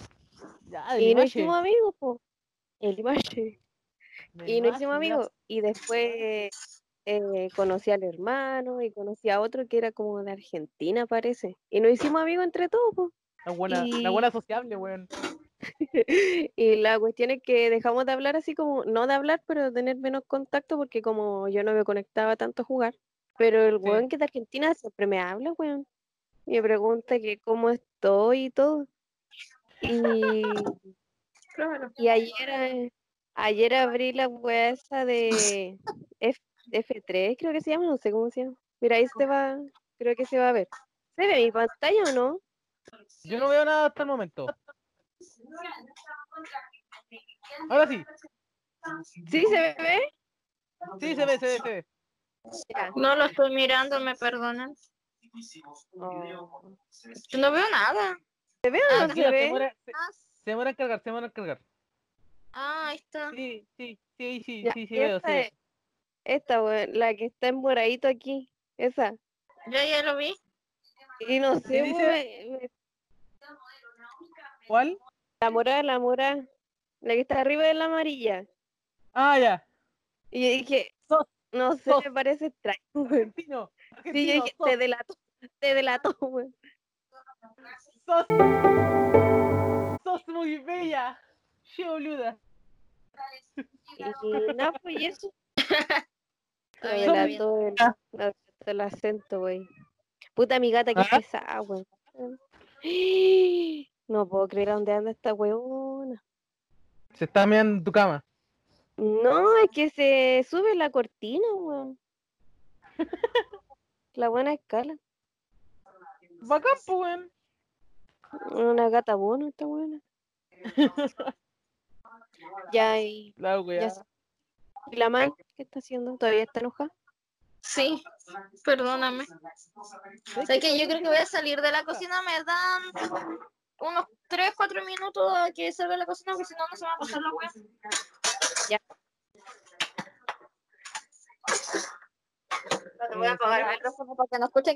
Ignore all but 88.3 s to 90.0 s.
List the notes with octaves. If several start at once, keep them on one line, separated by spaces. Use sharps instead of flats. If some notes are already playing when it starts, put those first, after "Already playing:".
Already playing: E3 A4
F2 G4
G4
G1
G1 A4
G1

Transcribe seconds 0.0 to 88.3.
Ya, y nos hicimos amigos, po. El Limacher. Y nos hicimos amigos. Y después eh, conocí al hermano y conocí a otro que era como de Argentina, parece. Y nos hicimos amigos entre todos. La buena, la buena sociable, weón. y la cuestión es que dejamos de hablar así como, no de hablar, pero de tener menos contacto, porque como yo no me conectaba tanto a jugar. Pero el weón que es de Argentina siempre me habla, weón. Me pregunta que cómo estoy y todo. Y, y ayer, eh, ayer abrí la web esa de F3, creo que se llama, no sé cómo se llama. Mira, ahí se va, creo que se va a ver. ¿Se ve mi pantalla o no? Yo no veo nada hasta el momento. Ahora sí. ¿Sí se ve? Sí, se ve, se ve, se ve. No lo estoy mirando, me perdonan. Oh. no veo nada. ¿Se ve o no ah, se ve? Se demora, a cargar, se demora a cargar. Ah, ahí está. Sí, sí, sí, sí, sí, sí, veo, sí. Esta, la que está en moradito aquí, esa. Yo ya lo vi. Y no sé, dice? ¿Cuál? La morada, la morada. La que está arriba de la amarilla. Ah, ya. Y yo dije, no sé, me parece extraño. Argentino, sí, yo dije, te delato, te delato, güey. Sos,